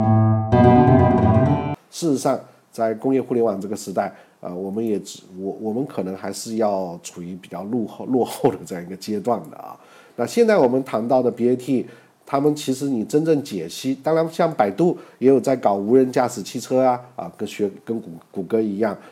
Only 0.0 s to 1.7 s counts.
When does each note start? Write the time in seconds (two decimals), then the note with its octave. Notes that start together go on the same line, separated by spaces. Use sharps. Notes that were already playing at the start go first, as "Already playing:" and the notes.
Already playing: A2
0.52 B2
0.64 B2
0.75 D3
0.87 C3
0.99 B2
1.11 A2
1.18 B2
1.23 A2
1.34 C3
1.46 D3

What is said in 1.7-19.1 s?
事实上在工业互联网这个时代，啊，我们也只我我们可能还是要处于比较落后落后的这样一个阶段的啊。那现在我们谈到的 BAT。他们其实你真正解析，当然像百度也有在搞无人驾驶汽车啊，啊，跟学跟谷谷歌一样